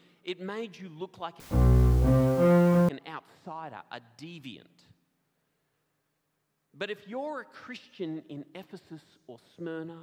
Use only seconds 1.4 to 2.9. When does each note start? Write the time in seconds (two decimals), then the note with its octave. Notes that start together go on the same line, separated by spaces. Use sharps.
1.51 B1
2.03 C3
2.39 F3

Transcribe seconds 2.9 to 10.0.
an outsider, a deviant. But if you're a Christian in Ephesus or Smyrna